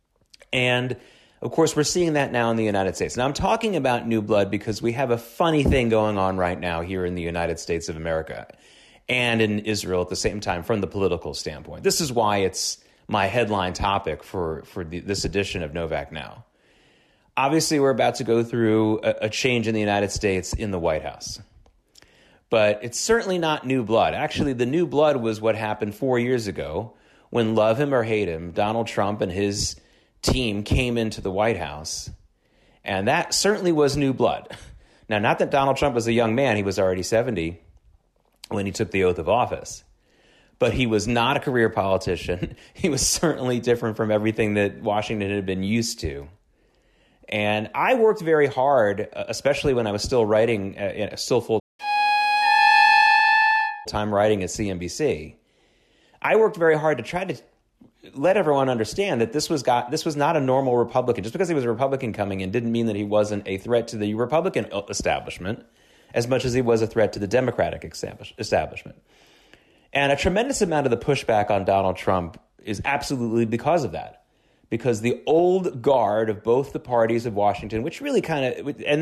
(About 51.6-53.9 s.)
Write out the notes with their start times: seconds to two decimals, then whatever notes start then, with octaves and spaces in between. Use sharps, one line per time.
51.84 G#5
52.44 A5